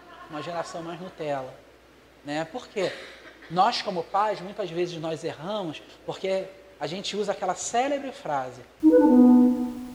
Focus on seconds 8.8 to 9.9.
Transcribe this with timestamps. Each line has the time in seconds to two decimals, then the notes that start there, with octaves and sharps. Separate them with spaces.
8.82 D#4
8.91 B4
8.99 D4
9.08 B3